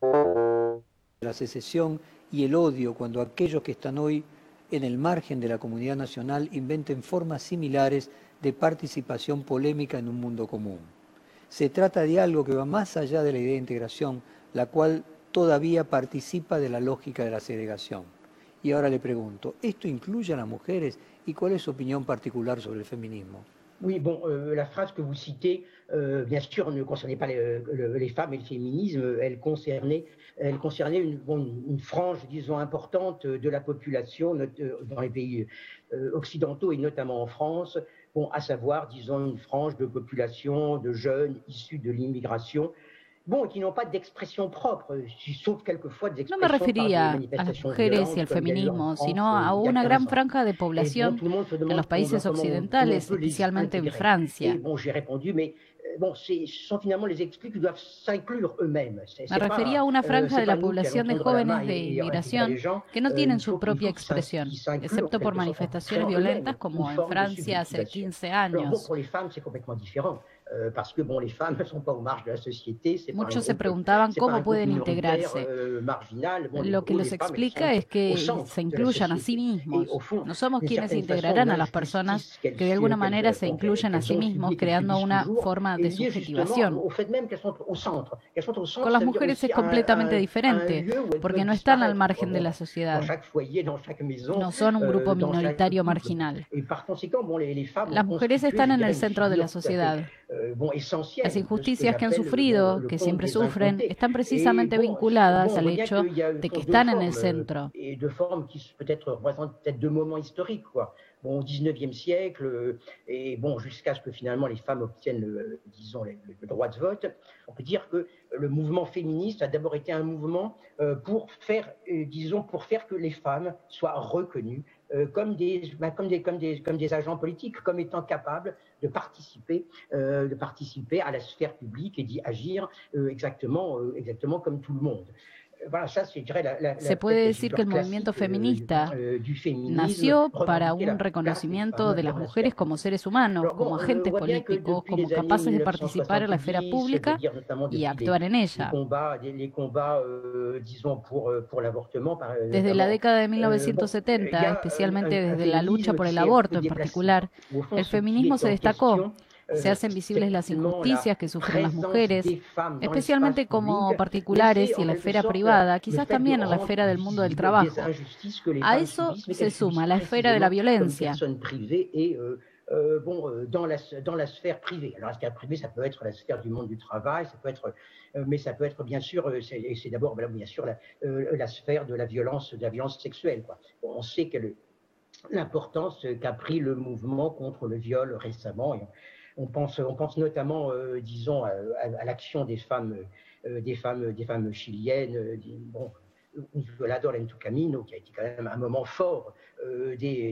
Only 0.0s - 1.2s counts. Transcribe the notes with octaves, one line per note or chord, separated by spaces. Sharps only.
C3
D3
F2
A#2